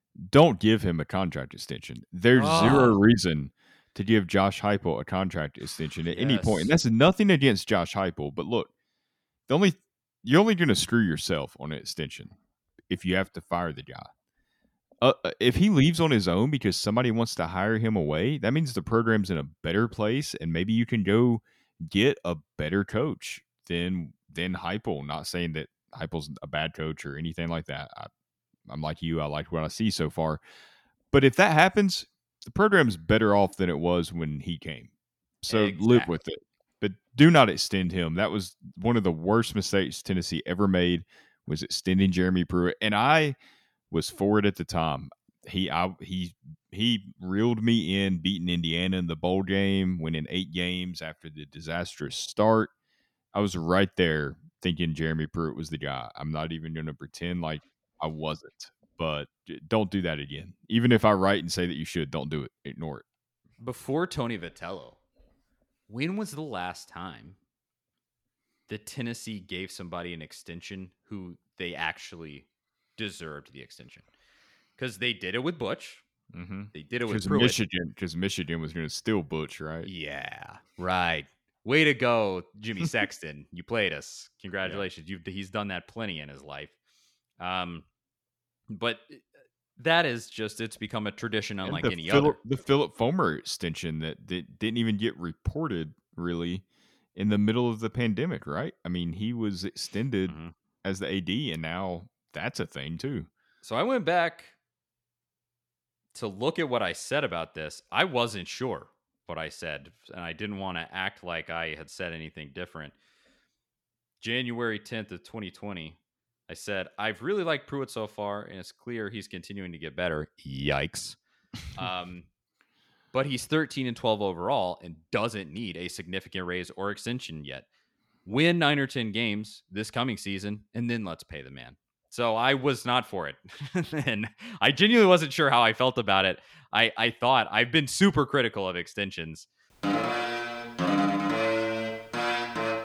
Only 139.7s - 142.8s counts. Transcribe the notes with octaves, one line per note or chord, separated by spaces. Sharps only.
G2
A2
A#2
F2
G2
G2
G2
G2
A2
A#2
A2